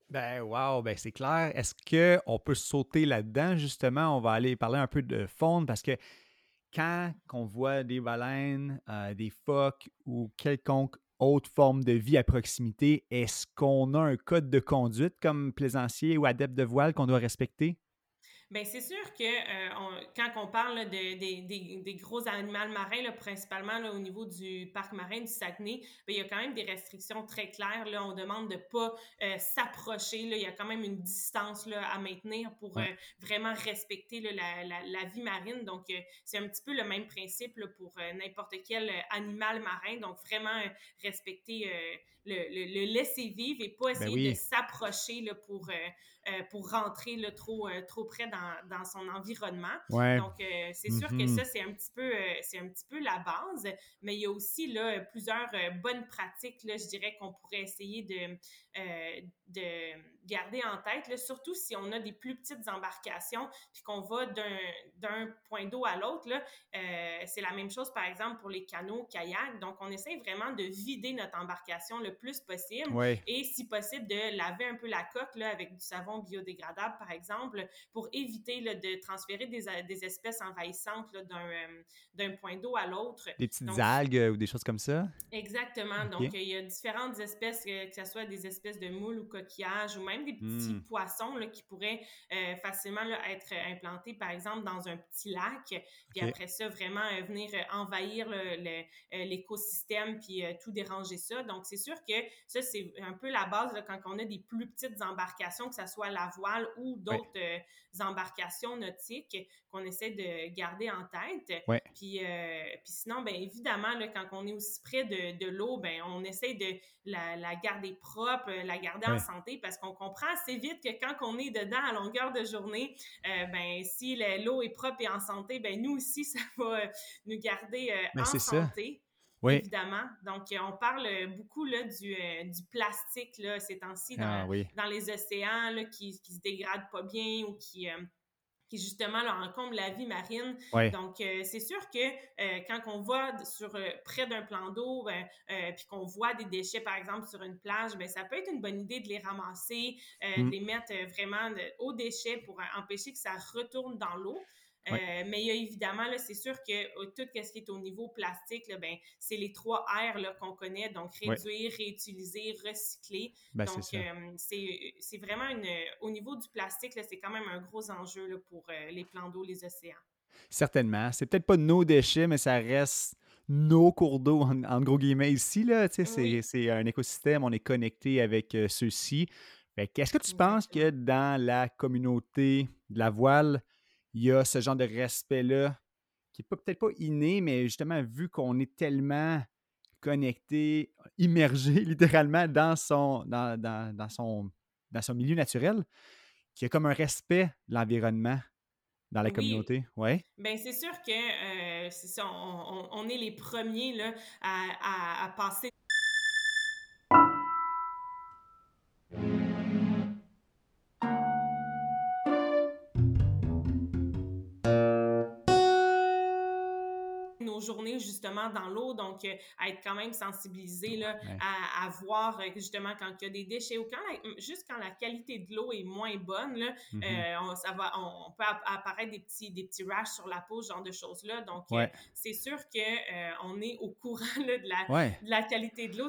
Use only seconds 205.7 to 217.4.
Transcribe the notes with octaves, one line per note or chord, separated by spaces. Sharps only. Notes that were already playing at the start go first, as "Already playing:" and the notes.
A6
B5 E6
F2 A2 G#3
D2 A#3 F#5 A#5
D4 F4 D5
F2 A#2
G2 D3
E2 C#3
F2 B3
F2
F#2
A#2
F#4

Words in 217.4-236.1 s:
nos journées justement dans l'eau, donc euh, à être quand même sensibilisés là, à, à, voir euh, justement quand il y a des déchets ou quand juste quand la qualité de l'eau est moins bonne, là, mm-hmm. on, ça va, on, peut apparaître des petits, des petits rashes sur la peau, ce genre de choses-là. Donc, c'est sûr que on est au courant là, de, la, de la qualité de l'eau,